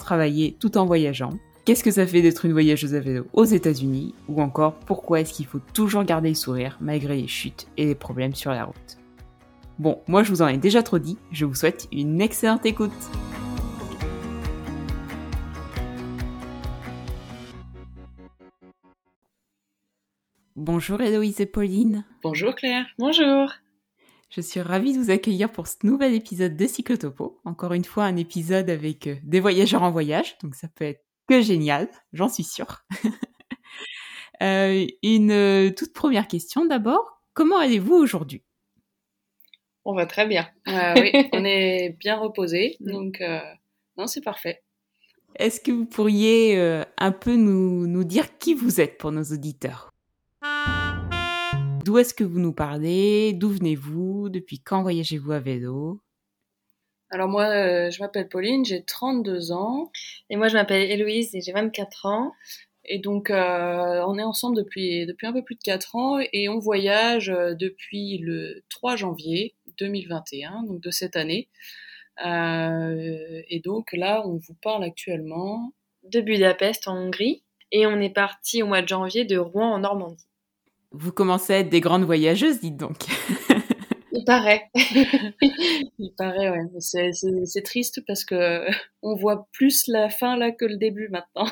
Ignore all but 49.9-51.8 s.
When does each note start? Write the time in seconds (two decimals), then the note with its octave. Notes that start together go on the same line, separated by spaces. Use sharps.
50.43 D4
50.66 A1 F2 C4
51.11 F4
51.53 C#3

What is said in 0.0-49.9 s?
travailler tout en voyageant, Qu'est-ce que ça fait d'être une voyageuse à vélo aux États-Unis Ou encore, pourquoi est-ce qu'il faut toujours garder le sourire malgré les chutes et les problèmes sur la route Bon, moi je vous en ai déjà trop dit, je vous souhaite une excellente écoute Bonjour Héloïse et Pauline. Bonjour Claire. Bonjour. Je suis ravie de vous accueillir pour ce nouvel épisode de Cyclotopo. Encore une fois, un épisode avec euh, des voyageurs en voyage, donc ça peut être que génial, j'en suis sûre. euh, une euh, toute première question d'abord, comment allez-vous aujourd'hui? On va très bien. Euh, oui, on est bien reposé, donc euh, non, c'est parfait. Est-ce que vous pourriez euh, un peu nous, nous dire qui vous êtes pour nos auditeurs?